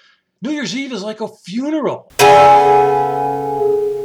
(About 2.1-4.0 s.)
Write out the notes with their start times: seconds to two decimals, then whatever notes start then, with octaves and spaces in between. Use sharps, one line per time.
2.19 C#3 B3 A4 G#5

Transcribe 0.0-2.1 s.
New Year's Eve is like a funeral.